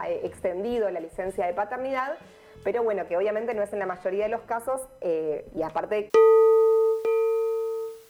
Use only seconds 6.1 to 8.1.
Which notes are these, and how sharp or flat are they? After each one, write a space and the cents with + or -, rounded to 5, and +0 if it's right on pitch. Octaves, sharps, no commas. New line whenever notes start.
A4 +20
A4 +40